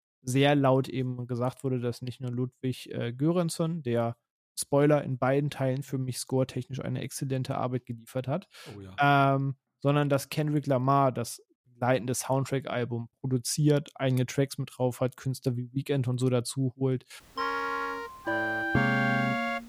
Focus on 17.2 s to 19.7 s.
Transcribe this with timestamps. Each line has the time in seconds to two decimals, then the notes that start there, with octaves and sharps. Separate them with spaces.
17.37 C#4 A#4 C6
18.27 A2 E4 D5 G5
18.75 C3 G#3 A#3 C#5 F5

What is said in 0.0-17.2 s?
sehr laut eben gesagt wurde, dass nicht nur Ludwig äh, Göransson, der Spoiler in beiden Teilen für mich scoretechnisch eine exzellente Arbeit geliefert hat, oh ja. ähm, sondern dass Kendrick Lamar das leitende Soundtrack-Album produziert, eigene Tracks mit drauf hat, Künstler wie Weekend und so dazu holt